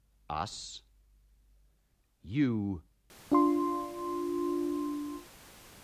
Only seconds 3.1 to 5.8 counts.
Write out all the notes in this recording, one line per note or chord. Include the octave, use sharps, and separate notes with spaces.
D4 F4 C6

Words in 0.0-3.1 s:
us. You,